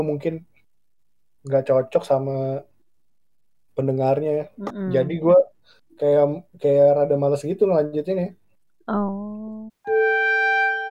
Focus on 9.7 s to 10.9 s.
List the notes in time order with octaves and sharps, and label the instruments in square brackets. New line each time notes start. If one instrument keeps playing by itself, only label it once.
[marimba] A4 [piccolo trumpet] G5